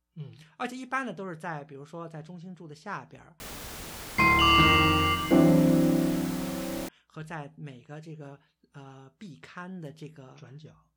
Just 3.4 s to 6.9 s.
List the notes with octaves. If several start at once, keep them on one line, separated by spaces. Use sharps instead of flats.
D1 C6 C7 D#7
D6 F7 F#7
F2 D#3
E3 F#3 C4 D4 E4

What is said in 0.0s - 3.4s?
嗯，而且一般呢都是在，比如说在中心柱的下边